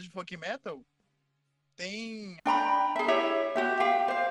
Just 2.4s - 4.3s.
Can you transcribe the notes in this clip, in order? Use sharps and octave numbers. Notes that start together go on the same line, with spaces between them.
D4 G5 A#5 B5
G#4 E5
E4 G4 C#5 E5
F#4 G4 E5
G4 F5 G5
C5 F5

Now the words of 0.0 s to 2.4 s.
de folk metal tem